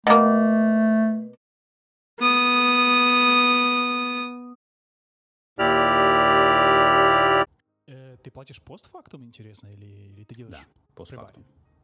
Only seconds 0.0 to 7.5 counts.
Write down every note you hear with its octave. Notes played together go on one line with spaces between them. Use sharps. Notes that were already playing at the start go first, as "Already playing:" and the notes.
B2 A3 A#3
B3 D#6
D#2 A#2 E4 G4 D5 F6